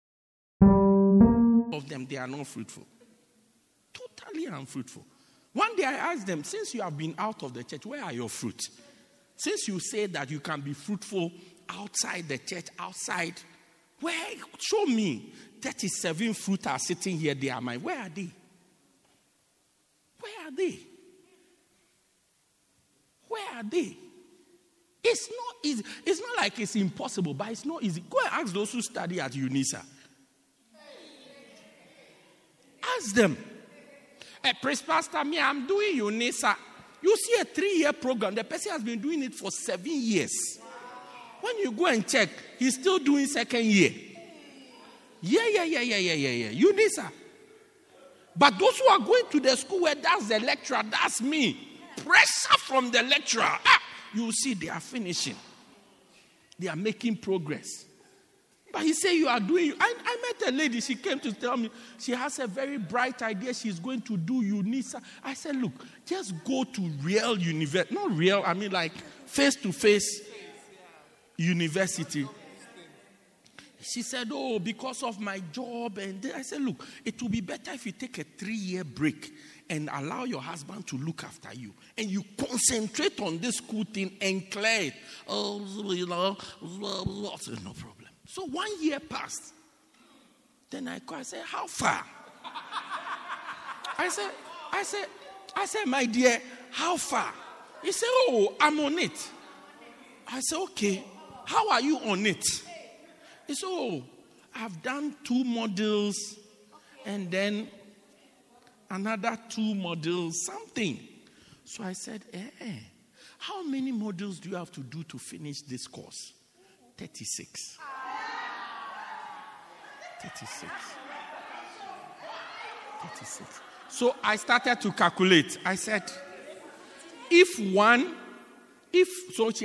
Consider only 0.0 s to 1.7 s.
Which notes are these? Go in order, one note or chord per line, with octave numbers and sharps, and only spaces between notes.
G3
A#3